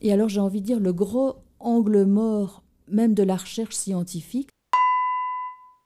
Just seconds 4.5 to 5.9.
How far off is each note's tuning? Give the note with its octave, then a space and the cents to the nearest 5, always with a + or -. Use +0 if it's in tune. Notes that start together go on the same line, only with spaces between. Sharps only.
B5 +25